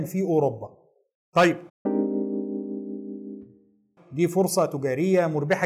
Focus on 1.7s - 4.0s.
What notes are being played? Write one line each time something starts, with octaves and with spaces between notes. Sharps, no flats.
G#3 C4 D4 D#4 G4 A#4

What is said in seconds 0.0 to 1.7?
في أوروبا. طيب